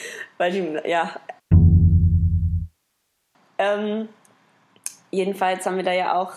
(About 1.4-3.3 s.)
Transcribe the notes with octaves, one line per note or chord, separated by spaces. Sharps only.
F#1 E2